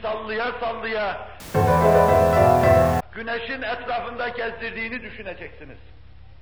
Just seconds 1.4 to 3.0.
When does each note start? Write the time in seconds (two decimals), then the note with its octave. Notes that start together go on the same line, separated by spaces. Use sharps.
1.54 E2 A4 C5
1.67 B4 D5
1.81 G#3 C5 E5
1.95 B4 D5
2.08 E2 C5 E5
2.33 E5
2.36 B2 D5 F5
2.63 E2 C5 E5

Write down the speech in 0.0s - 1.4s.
sallaya sallaya